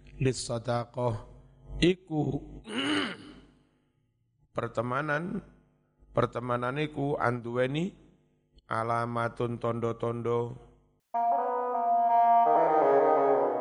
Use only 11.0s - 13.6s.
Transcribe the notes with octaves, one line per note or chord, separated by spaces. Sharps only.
A#3
C#4
B3
A#3
A#3
D#3
E3
D#3
C#3
D#3
C#3
B2